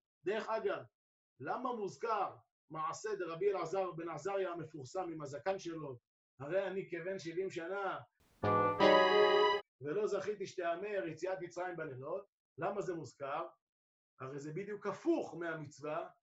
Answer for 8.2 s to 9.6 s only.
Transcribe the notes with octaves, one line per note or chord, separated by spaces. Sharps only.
G#2 B2 E3 D4
G3 D#4 F#4 G#4 C#5 D#5 B5